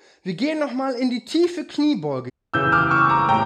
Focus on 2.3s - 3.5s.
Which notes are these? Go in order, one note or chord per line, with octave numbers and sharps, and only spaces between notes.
C#3 E3 E6 G6
D6 F6
C#6 E6
A#5 D6
A2 G5 A#5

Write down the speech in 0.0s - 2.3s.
Wir gehen nochmal in die tiefe Kniebeuge.